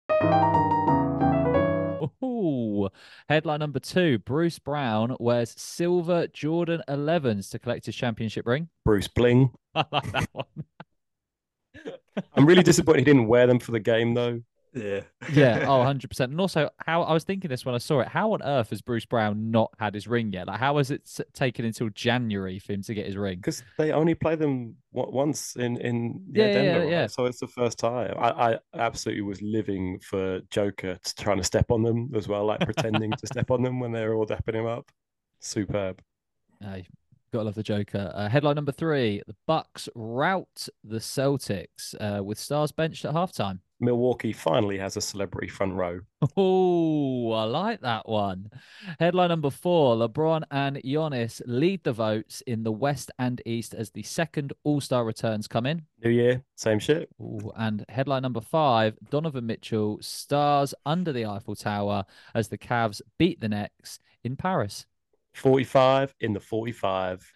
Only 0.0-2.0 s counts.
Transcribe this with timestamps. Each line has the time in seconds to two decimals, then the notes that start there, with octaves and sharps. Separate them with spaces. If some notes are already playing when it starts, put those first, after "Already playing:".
0.09 D#5
0.21 G#2 E3 D#5
0.32 G5
0.42 A#5
0.53 G2 D#3 A#5
0.71 A#5
0.87 E2 C#3 E3 A#5
1.21 E2 C#3 E3 G5
1.32 E5
1.45 B4
1.54 G2 E3 C#5